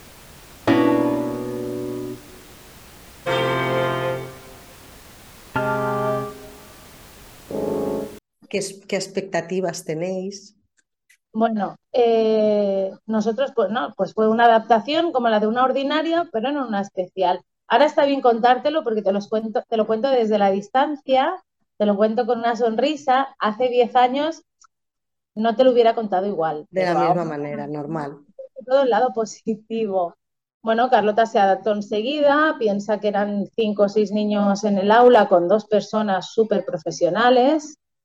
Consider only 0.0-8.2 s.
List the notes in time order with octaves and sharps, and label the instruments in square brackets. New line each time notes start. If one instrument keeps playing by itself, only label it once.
[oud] B2 A#3 D4 [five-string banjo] B3 C#4 E4
[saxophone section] F#2 A2 C5 [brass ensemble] C3 [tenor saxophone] F3 [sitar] A3 G4
[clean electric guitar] C3 [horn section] G#3 G4 [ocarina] D#5 [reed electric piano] A5 F6
[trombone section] G#1 F#2 G#3 A3 C#4 D4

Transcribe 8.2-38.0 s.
qué, qué expectativas tenéis. Bueno, eh, nosotros, pues no, pues fue una adaptación como la de una ordinaria, pero no una especial. Ahora está bien contártelo porque te, los cuento, te lo cuento desde la distancia, te lo cuento con una sonrisa. Hace 10 años no te lo hubiera contado igual. De la misma manera, normal. Todo el lado positivo. Bueno, Carlota se adaptó enseguida, piensa que eran cinco o seis niños en el aula con dos personas súper profesionales